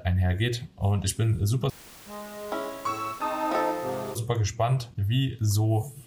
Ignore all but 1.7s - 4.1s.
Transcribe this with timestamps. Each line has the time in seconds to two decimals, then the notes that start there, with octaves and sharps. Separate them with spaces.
2.07 G#3
2.52 C#4 E4
2.85 A2 C#6 E6
3.21 C4 D#4 A5 D#6
3.51 F3 A4
3.82 G#2 C3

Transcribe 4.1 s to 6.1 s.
super gespannt, wie so